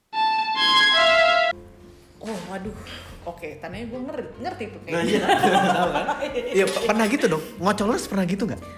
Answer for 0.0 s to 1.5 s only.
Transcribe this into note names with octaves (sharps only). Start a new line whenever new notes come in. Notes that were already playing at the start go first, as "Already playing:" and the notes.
A5
C6 G#6
E5 F5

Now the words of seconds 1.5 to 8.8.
Oh, waduh. Oke, tandanya gue ngerti, ngerti tuh Nah kayaknya. iya, tahu kan? Iya pernah gitu dong. Ngocolers pernah gitu nggak?